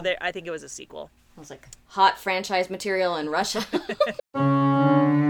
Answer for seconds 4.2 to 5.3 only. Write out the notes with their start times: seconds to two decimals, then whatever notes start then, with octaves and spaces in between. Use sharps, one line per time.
4.35 C#3 C#4
4.77 D3